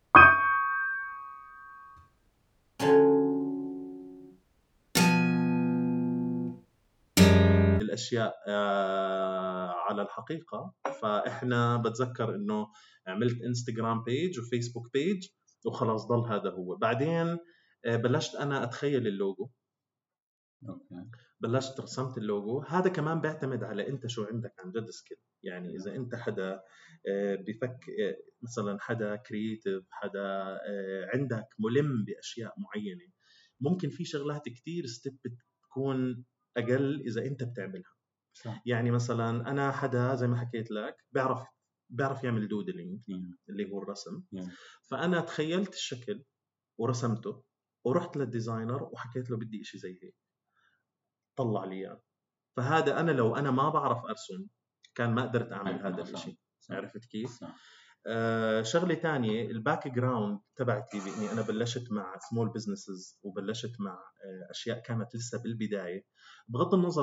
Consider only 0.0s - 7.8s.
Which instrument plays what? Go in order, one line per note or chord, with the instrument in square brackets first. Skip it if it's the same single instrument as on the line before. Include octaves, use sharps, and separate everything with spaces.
[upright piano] C#6 D#6 G6 D#7
[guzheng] D3 F3 F#3 C#4
[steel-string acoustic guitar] B2 F3 G#5
F#2 F3 G3 G#3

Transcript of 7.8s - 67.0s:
الأشياء على الحقيقة فإحنا بتذكر إنه عملت انستغرام page وفيسبوك page وخلاص ضل هذا هو. بعدين آه، بلشت أنا أتخيل ال logo. okay. بلشت رسمت اللوجو. هذا كمان بيعتمد على أنت شو عندك عن جد skill يعني إذا أنت حدا آه، بفك آه، مثلا حدا creative حدا عندك ملم بأشياء معينة ممكن في شغلات كتير step بتكون أقل إذا أنت بتعملها. صح. يعني مثلا أنا حدا زي ما حكيت لك بيعرف بيعرف يعمل doodling Yeah. اللي هو الرسم Yeah. فأنا تخيلت الشكل ورسمته ورحت لل designer وحكيت له بدي إشي زي هيك طلع لي إياه فهذا أنا لو أنا ما بعرف أرسم كان ما قدرت أعمل هذا. الشيء. عرفت كيف؟ صح آه شغلة ثانية ال background تبعتي باني أنا بلشت مع small businesses وبلشت مع آه أشياء كانت لسه بالبداية. بغض النظر